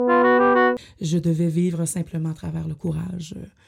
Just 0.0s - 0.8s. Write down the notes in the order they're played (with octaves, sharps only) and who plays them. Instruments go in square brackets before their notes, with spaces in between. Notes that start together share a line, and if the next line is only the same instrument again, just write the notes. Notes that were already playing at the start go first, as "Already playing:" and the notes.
Already playing: [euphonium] B3
[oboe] F4
F#4
G4
F#4